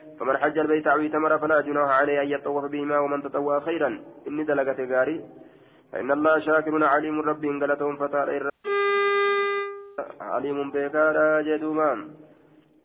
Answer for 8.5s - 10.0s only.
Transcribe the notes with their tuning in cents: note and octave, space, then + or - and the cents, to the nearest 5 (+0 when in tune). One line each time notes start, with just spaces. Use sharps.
G4 +45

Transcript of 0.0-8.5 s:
فمن حج البيت أو اعتمر فلا جناح عليه أن يطوف بهما ومن تطوع خيرا. إني دلقت غاري. فإن الله شاكر عليم رب قالتهم فتار